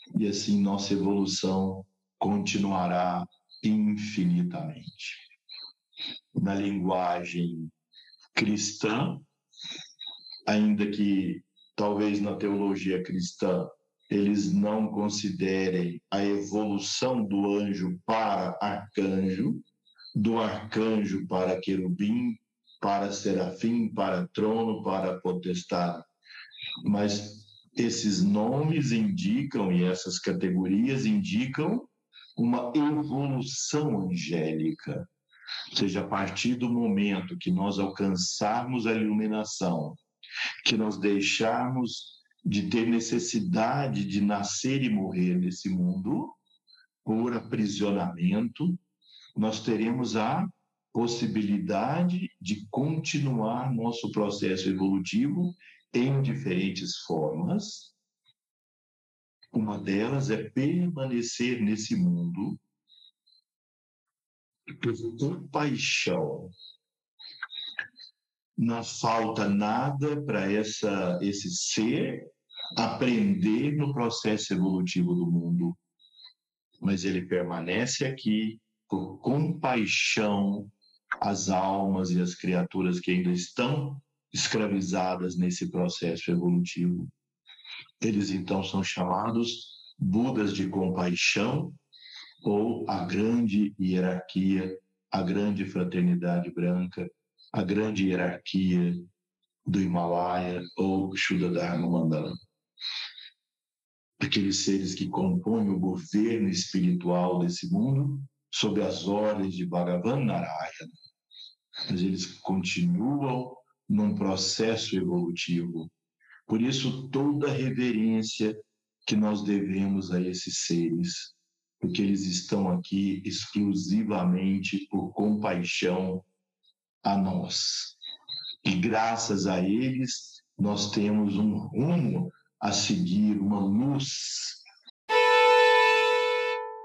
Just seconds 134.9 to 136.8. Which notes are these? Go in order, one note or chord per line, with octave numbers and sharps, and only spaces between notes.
A4 B4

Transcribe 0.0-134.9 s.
e assim nossa evolução continuará infinitamente. Na linguagem cristã, ainda que talvez na teologia cristã eles não considerem a evolução do anjo para arcanjo, do arcanjo para querubim, para serafim, para trono, para potestade. Mas esses nomes indicam e essas categorias indicam uma evolução angélica. Ou seja, a partir do momento que nós alcançarmos a iluminação, que nós deixarmos de ter necessidade de nascer e morrer nesse mundo por aprisionamento, nós teremos a possibilidade de continuar nosso processo evolutivo em diferentes formas. Uma delas é permanecer nesse mundo por compaixão. Não falta nada para essa esse ser aprender no processo evolutivo do mundo, mas ele permanece aqui por compaixão às almas e às criaturas que ainda estão escravizadas nesse processo evolutivo. Eles então são chamados Budas de compaixão ou a grande hierarquia, a grande fraternidade branca, a grande hierarquia do Himalaia ou Shuddha Mandala aqueles seres que compõem o governo espiritual desse mundo, sob as ordens de Bhagavan Narayana. Mas eles continuam num processo evolutivo. Por isso, toda reverência que nós devemos a esses seres, porque eles estão aqui exclusivamente por compaixão a nós. E graças a eles, nós temos um rumo a seguir uma luz